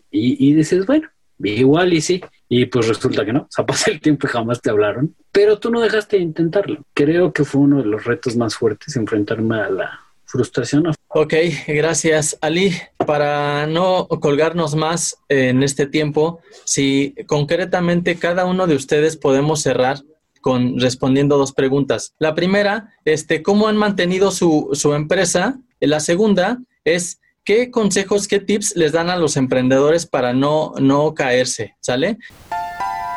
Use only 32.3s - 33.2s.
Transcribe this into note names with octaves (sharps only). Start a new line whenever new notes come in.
F5 A5
G5 B5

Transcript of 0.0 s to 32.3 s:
Y, y dices, bueno, igual y sí. Y pues resulta que no, o pasa el tiempo y jamás te hablaron. Pero tú no dejaste de intentarlo. Creo que fue uno de los retos más fuertes enfrentarme a la frustración. Ok, gracias. Ali, para no colgarnos más en este tiempo, si concretamente cada uno de ustedes podemos cerrar con respondiendo dos preguntas. La primera, este, ¿cómo han mantenido su, su empresa? La segunda es, ¿qué consejos, qué tips les dan a los emprendedores para no, no caerse, ¿sale?